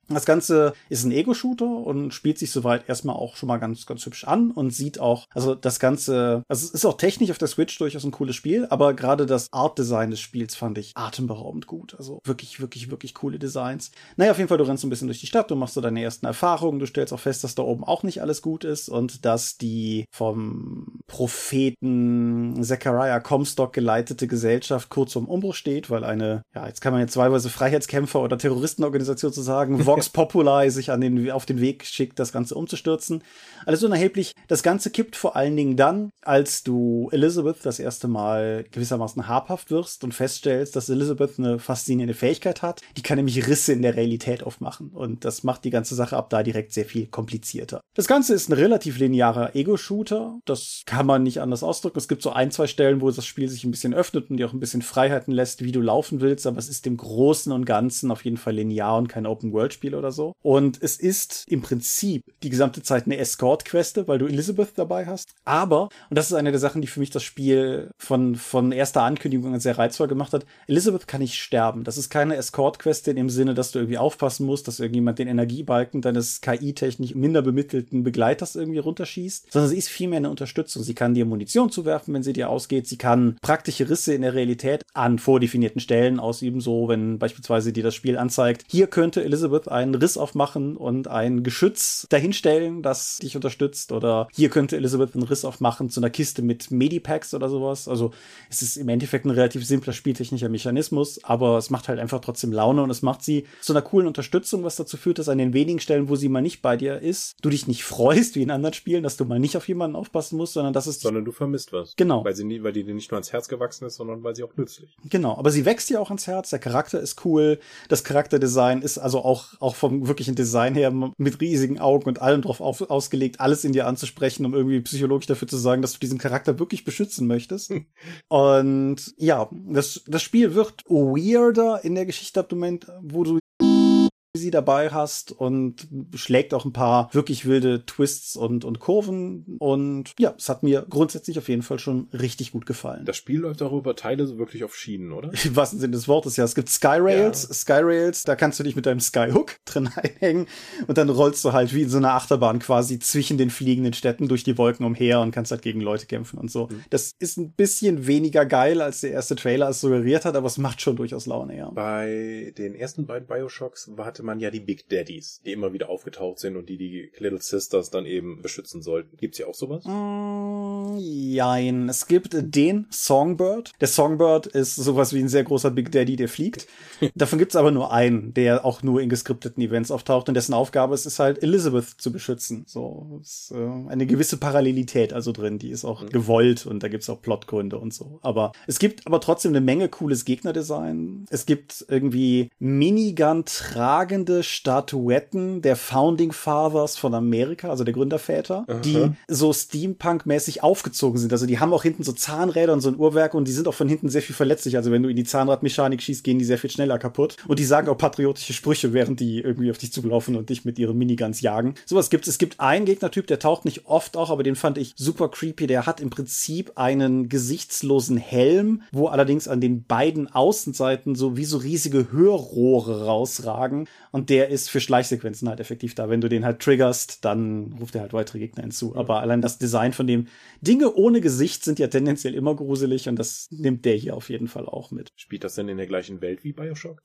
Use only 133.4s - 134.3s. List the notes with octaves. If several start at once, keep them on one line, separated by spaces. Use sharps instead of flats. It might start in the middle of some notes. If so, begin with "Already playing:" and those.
G#3 C4 E4